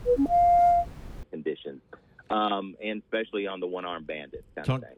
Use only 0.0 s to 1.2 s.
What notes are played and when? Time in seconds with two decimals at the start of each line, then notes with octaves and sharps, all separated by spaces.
0.06 B4
0.17 C#4
0.29 F5